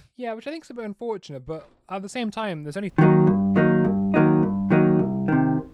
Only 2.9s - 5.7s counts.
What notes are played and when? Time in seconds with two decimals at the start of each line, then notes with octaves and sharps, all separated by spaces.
2.98 D#3 F#3 A#3 D#4
3.27 G2
3.56 D#3 F#3 A#3 D#4
3.85 G2
4.14 D#3 F#3 A#3 D#4
4.43 G2
4.70 D#3 F#3 A#3 D#4
4.99 C2
5.28 C3 D#3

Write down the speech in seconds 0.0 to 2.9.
Yeah, which I think is a bit unfortunate, but at the same time, there's only